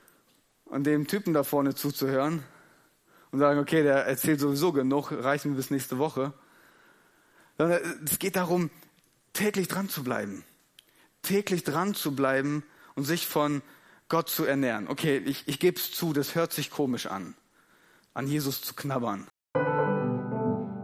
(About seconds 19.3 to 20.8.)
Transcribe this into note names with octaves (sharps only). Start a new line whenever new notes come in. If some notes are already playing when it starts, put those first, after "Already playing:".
D3 B4
D3 A4
B4
G3
B2
B2
A3
G2